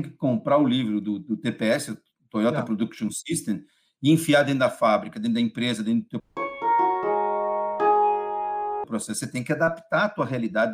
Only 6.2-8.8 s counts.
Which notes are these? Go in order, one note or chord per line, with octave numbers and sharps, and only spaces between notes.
C#5
A#4
F#4
G#3
G#4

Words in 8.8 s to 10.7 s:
processo. Você tem que adaptar a tua realidade,